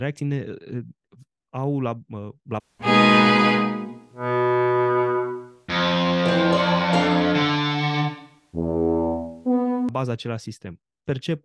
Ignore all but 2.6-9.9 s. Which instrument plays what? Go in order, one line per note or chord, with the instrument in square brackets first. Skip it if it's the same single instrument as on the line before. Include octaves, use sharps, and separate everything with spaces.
[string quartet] B2 G#3 A#3 D#4 G#4 B4
[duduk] B2
[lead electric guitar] F2
[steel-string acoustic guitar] E3 C4
D5
D4 A4 F5
[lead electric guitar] D3
[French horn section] E2
B3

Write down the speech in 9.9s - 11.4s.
bază același sistem. Percep